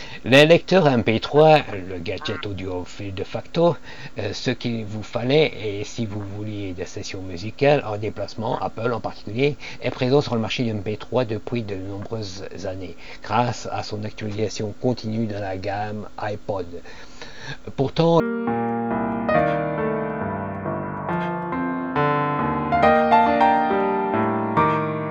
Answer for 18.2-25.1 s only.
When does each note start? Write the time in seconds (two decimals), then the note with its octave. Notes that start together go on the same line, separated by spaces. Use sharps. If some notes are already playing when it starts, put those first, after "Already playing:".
Already playing: G3 A#3
18.47 A#2
18.91 C2
19.29 D#5
19.34 D#3 D5 F5
19.78 A3
20.21 G2
20.65 G1
21.09 F3
21.52 C4
21.96 D3
22.39 D#2
22.72 F5
22.83 A#3 D#5 G5
23.11 F5 A5
23.26 D4
23.41 G5 A#5
23.70 G3
24.13 A2
24.57 D#3 A#5 D6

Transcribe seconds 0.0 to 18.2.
Les lecteurs MP3, le gadget audiophile de facto, euh, ce qu'il vous fallait, et si vous vouliez des sessions musicales en déplacement, Apple en particulier, est présent sur le marché du MP3 depuis de nombreuses années, grâce à son actualisation continue dans la gamme iPod. Pourtant,